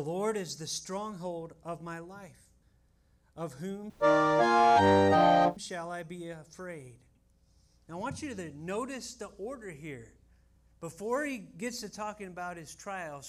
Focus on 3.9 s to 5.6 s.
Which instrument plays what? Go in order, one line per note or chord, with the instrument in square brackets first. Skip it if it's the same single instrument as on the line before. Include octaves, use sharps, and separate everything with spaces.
[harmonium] D#3 A#4 D5
A#3 F4 F5 G#5
G2 G5 A#5
D3 F3 D#5 G5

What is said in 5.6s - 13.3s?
shall I be afraid? Now, I want you to notice the order here. Before he gets to talking about his trials,